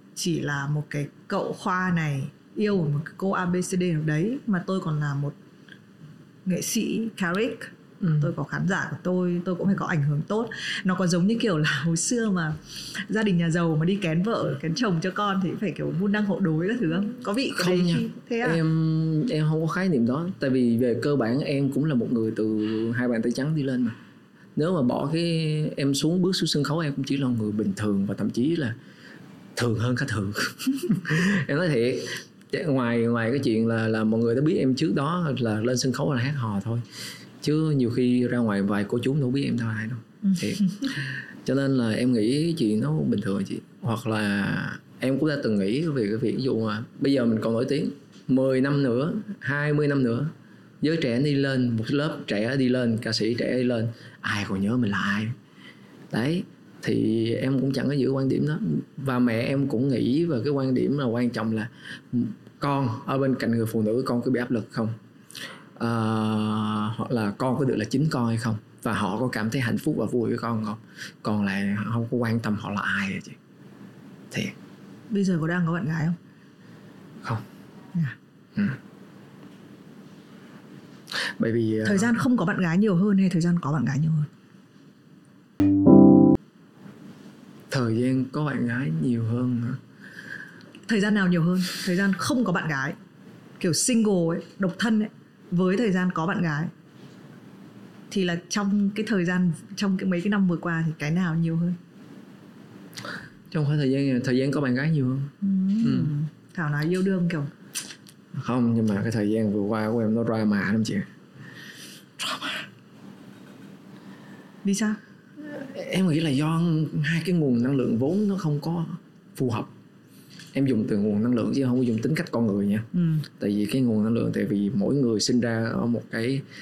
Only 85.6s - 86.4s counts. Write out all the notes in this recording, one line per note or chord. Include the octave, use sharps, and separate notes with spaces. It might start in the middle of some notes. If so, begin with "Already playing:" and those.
Already playing: G2
D3 G3 C4 E4